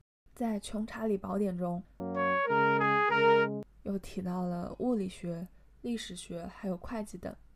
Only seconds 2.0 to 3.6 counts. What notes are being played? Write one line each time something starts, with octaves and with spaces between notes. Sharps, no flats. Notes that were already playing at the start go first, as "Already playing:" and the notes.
Already playing: F#2 F#3 A#3
C#5
C#3 G#3 A#4
G#4
C#3 G#3 A#4